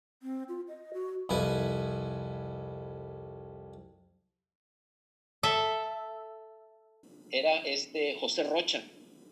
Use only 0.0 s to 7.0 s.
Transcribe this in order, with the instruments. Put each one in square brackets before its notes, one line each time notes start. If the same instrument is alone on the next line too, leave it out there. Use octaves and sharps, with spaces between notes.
[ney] C4
F4
D#5
F#4
[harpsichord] C2 F2 E4 B4 G#5
[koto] A4 E5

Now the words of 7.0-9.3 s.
era este José Rocha.